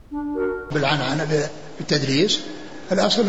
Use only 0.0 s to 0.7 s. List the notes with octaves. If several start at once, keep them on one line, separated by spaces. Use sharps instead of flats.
D4
F#4 A#4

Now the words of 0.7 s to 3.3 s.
بالعنعنة بالتدريس الأصل